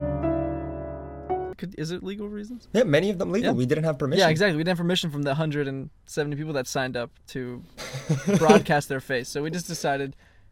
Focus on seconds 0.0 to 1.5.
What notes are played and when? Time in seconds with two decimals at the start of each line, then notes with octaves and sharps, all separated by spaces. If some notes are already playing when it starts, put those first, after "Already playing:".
Already playing: D2 C#3 F#3 D4 D5
0.23 E4 E5
1.30 F#4 F#5